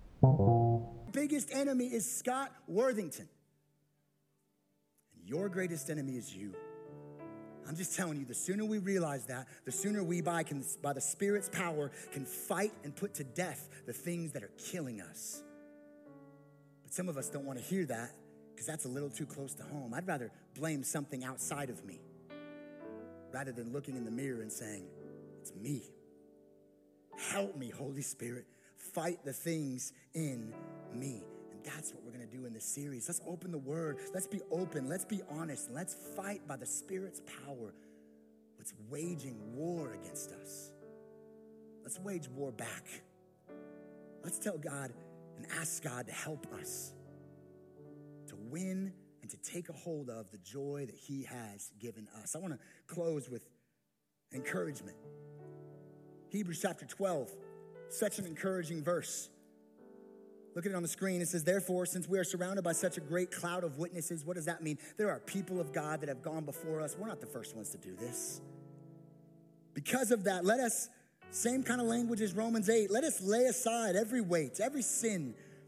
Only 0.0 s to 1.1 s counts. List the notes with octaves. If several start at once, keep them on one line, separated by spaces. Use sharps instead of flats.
C3
D#3
G2
A#2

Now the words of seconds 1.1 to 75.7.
biggest enemy is Scott Worthington. And your greatest enemy is you. I'm just telling you, the sooner we realize that, the sooner we, by, can, by the Spirit's power, can fight and put to death the things that are killing us. But some of us don't want to hear that because that's a little too close to home. I'd rather blame something outside of me rather than looking in the mirror and saying, It's me. Help me, Holy Spirit. Fight the things in me. That's what we're going to do in this series. Let's open the word. Let's be open. Let's be honest. Let's fight by the Spirit's power what's waging war against us. Let's wage war back. Let's tell God and ask God to help us to win and to take a hold of the joy that He has given us. I want to close with encouragement. Hebrews chapter 12, such an encouraging verse. Look at it on the screen. It says, Therefore, since we are surrounded by such a great cloud of witnesses, what does that mean? There are people of God that have gone before us. We're not the first ones to do this. Because of that, let us, same kind of language as Romans 8, let us lay aside every weight, every sin